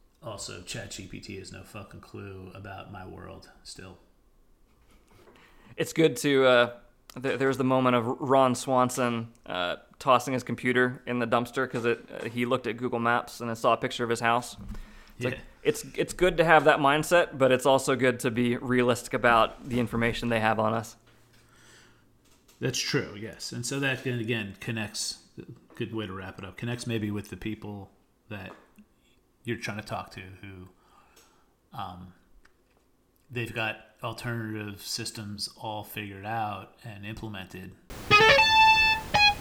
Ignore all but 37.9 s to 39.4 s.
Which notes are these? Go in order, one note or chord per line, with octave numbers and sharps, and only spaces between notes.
G#4
A4
C#5
A5
G#5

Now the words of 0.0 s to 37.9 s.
also, ChatGPT has no fucking clue about my world still. It's good to. Uh, th- there was the moment of Ron Swanson uh, tossing his computer in the dumpster because uh, he looked at Google Maps and saw a picture of his house. It's Yeah. like it's it's good to have that mindset, but it's also good to be realistic about the information they have on us. That's true, yes. And so that then again connects. Good way to wrap it up. Connects maybe with the people that you're trying to talk to who, um, they've got alternative systems all figured out and implemented,